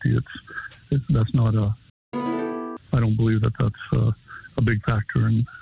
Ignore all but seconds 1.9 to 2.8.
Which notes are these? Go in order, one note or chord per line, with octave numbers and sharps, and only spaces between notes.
B3
B4
E4
A4
G4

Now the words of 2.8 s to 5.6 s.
I don't believe that that's a, a big factor in